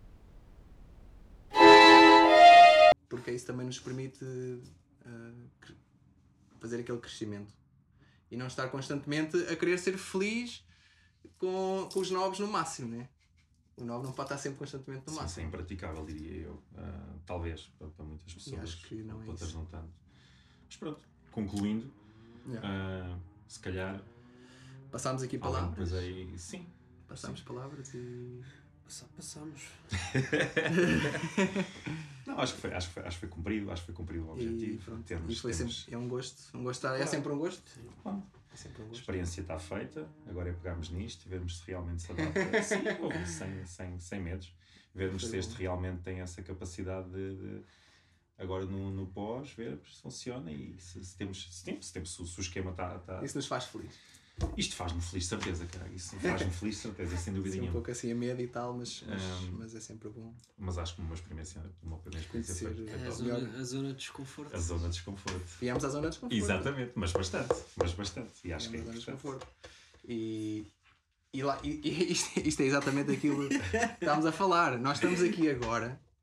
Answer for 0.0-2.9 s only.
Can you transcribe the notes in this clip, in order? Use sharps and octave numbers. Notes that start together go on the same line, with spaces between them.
E4 G#4 C5 A5 B5
D#5 F5